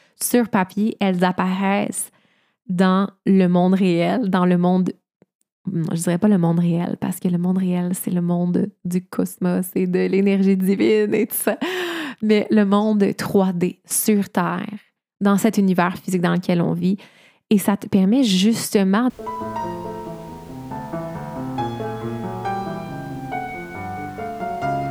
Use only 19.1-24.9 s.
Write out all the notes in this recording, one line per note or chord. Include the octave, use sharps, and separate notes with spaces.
A3
B5
A2
A#5
F3
A3
E3
E2
C3
D2 A5
E3
D2
C3
A#2 G#5
A3
A#2
F#3
G3 G5
E3
C#2
C3
A3 F#5
F3
G2
D3
A3 F5
F#3 F5
C#2 F5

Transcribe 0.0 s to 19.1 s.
sur papier, elles apparaissent dans le monde réel, dans le monde je dirais pas le monde réel, parce que le monde réel, c'est le monde du cosmos et de l'énergie divine et tout ça. Mais le monde 3D sur Terre, dans cet univers physique dans lequel on vit. Et ça te permet justement